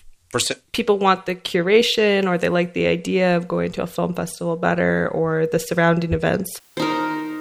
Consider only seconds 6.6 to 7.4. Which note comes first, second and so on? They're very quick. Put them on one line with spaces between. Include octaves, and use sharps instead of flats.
C5 D#4 A#4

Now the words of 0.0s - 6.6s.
People want the curation or they like the idea of going to a film festival better or the surrounding events.